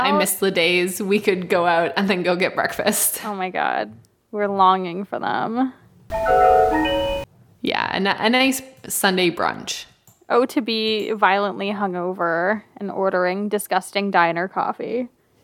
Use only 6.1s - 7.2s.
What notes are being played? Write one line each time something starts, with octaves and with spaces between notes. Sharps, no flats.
E5 A5
G#4 A#4 C5 F#5 E6 F#6
A4 A#4 C5 E5 F#5
D#4 A5 A#5 A#6
C#5 D#7 F#7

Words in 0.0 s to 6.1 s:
I miss the days we could go out and then go get breakfast. Oh my God. We're longing for them.